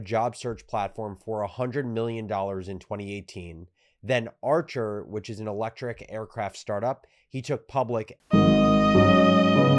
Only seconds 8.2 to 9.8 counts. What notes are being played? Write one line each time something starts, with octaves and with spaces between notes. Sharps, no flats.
G#1 G#2 D#3 D#5
G#2 F#3 C#4 F#4
C#3 B3